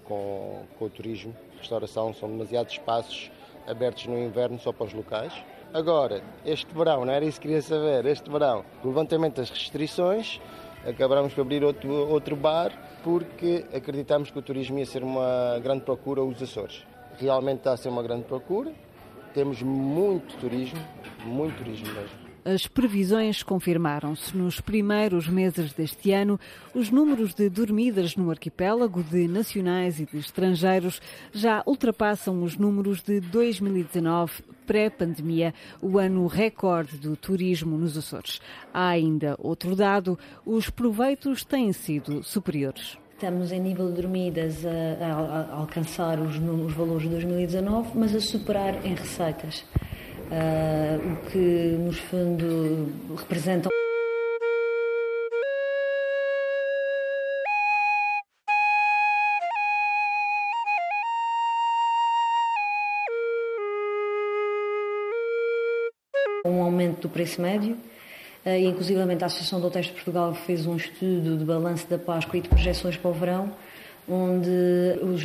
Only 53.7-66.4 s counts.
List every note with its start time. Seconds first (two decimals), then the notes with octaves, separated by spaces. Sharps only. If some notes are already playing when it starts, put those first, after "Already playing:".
Already playing: A#4
54.40 A#4
55.31 A#4
55.42 C#5
57.46 G#5
58.48 G#5
59.41 F5
59.51 A#5
59.56 G#5
60.53 A#5
60.66 G#5
60.78 F5
60.91 G#5
61.03 A#5
62.56 G#5
63.07 A#4
63.58 G#4
65.12 A#4
66.14 C#5
66.26 G#4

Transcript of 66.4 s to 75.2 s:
um aumento do preço médio. Uh, e, a Associação de Hotéis de Portugal fez um estudo de balanço da Páscoa e de projeções para o verão, onde os